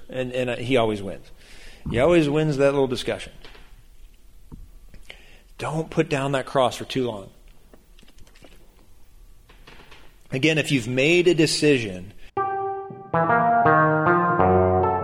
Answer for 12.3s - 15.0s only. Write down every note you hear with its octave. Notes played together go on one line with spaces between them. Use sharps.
G4
E3
A#3
D#3
F3
F#2
A4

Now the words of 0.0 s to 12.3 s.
And, and uh, he always wins. He always wins that little discussion. Don't put down that cross for too long. Again, if you've made a decision